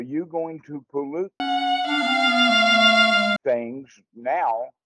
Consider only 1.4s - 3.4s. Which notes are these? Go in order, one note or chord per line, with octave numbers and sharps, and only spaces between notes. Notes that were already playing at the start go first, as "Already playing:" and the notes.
Already playing: C#4 F#5
D4 F5
B3
C4
B3
A3
A3
G#3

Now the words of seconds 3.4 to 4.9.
things now